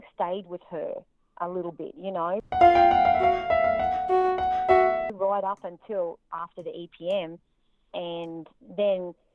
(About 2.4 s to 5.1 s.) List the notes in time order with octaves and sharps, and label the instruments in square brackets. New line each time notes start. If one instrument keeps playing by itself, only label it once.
[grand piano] F#5
[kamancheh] F4 [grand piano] F5
[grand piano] G5
F#5
F5
E5
[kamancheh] F#4 [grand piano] F5
[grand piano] E5
F5
F#5
[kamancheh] F#4
[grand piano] F#5
[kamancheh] F#4 [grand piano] E5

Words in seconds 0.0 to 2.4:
of stayed with her a little bit, you know,